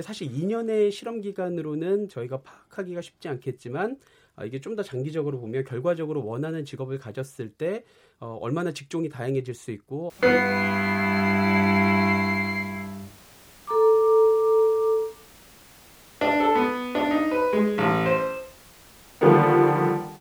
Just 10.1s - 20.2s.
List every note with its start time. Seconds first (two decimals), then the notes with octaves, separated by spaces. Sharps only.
10.23 G2 B3 E4 C7
13.67 A4 A#5 D6
16.21 D4
16.40 A4
16.55 B3
16.95 D4
17.11 D#4
17.31 B4
17.53 G#3
17.78 A1
18.06 C5
19.21 D3 D#3 F3 G3 A#3 B3